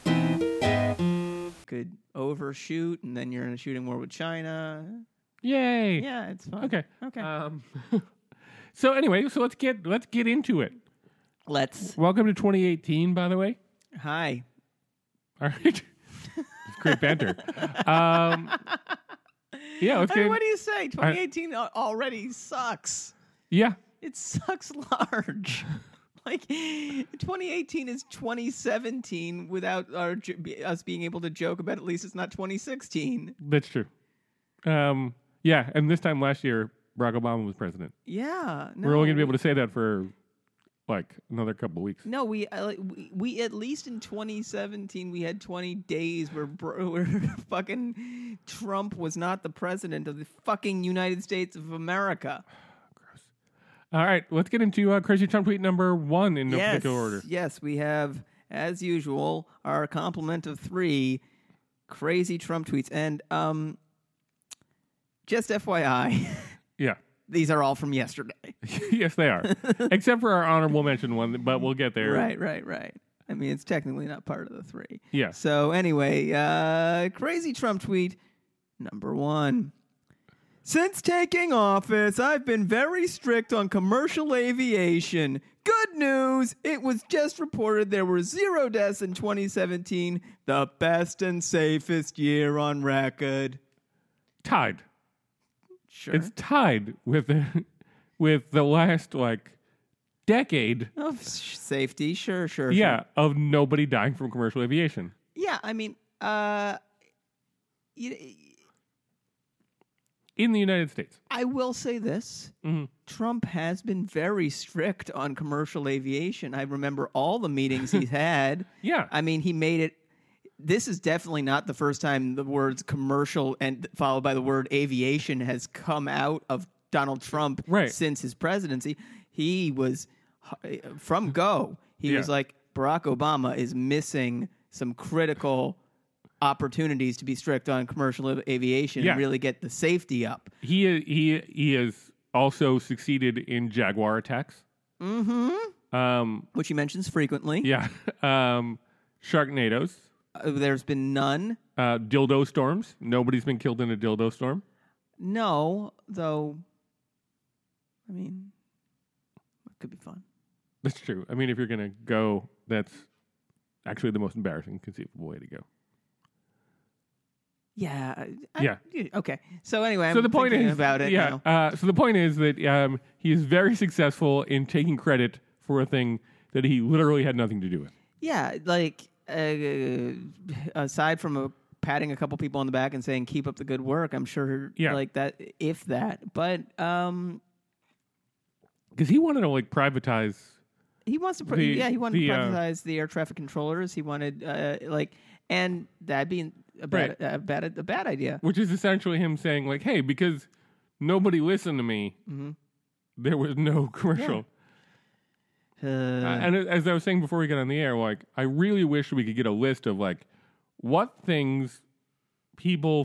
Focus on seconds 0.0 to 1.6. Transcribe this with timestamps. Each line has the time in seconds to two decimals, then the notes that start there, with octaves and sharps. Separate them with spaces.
0.06 B2 E3 B3 C4 D#4
0.41 A#4
0.61 G#2 G#3 B3 D#5 E5 G5
0.99 F3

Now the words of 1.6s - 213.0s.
could overshoot, and then you're in a shooting war with China. yay. Yeah, it's fun. Okay. Okay. Um, so anyway, so let's get let's get into it. Let's. Welcome to 2018, by the way. Hi. All right, great banter. Um, yeah, let's I get. mean, what do you say? 2018 al- already sucks. yeah, It sucks large. like 2018 is 2017 without our us being able to joke about at least it's not 2016. that's true. Um, yeah, and this time last year, Barack Obama was president. Yeah, no, We're only going to be able to say that for like another couple of weeks. No, we, uh, we we at least in 2017 we had 20 days where bro, where fucking Trump was not the president of the fucking United States of America. All right, let's get into uh, crazy Trump tweet number one in no yes, particular order. Yes, we have, as usual, our complement of three crazy Trump tweets. And um, just FYI, Yeah. these are all from yesterday. yes, they are. Except for our honorable mention one, but we'll get there. Right, right, right. I mean, it's technically not part of the three. Yeah. So, anyway, uh, crazy Trump tweet number one. Since taking office, I've been very strict on commercial aviation. Good news! It was just reported there were zero deaths in 2017, the best and safest year on record. Tied. Sure. It's tied with the, with the last like decade. of safety, sure, sure. sure. Yeah, of nobody dying from commercial aviation. Yeah, I mean, uh, you, in the United States. I will say this. Mm-hmm. Trump has been very strict on commercial aviation. I remember all the meetings he's had. Yeah. I mean, he made it. This is definitely not the first time the words commercial and followed by the word aviation has come out of Donald Trump Right. since his presidency. He was from go. He was like Barack Obama is missing some critical opportunities to be strict on commercial aviation Yeah. and really get the safety up. He he he has also succeeded in Jaguar attacks. Mm-hmm. Um, which he mentions frequently. yeah. Um, Sharknadoes. Uh, there's been none. Uh, dildo storms. Nobody's been killed in a dildo storm. No, though. I mean, it could be fun. That's true. I mean, if you're gonna go, that's actually the most embarrassing conceivable way to go. Yeah. I- Yeah. Okay. So anyway, I'm so the point thinking is about it. Yeah. Uh, so the point is that um, he is very successful in taking credit for a thing that he literally had nothing to do with. Yeah, like uh, aside from a, patting a couple people on the back and saying keep up the good work, I'm sure Yeah. like that if that. But um Because he wanted to like privatize. he wants to pr- The- yeah, he wanted the, to uh, privatize the air traffic controllers. He wanted uh, like and that'd be a bad Right. a bad a bad idea. which is essentially him saying like, "Hey, because nobody listened to me, Mm-hmm. there was no commercial." Uh, and as I was saying before we got on the air, like I really wish we could get a list of like what things people